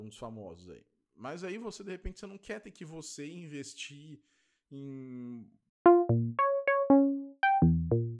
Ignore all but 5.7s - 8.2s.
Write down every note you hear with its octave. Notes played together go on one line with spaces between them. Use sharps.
F4
A#2
C#5
C#5
C#4
G5
E2
A#2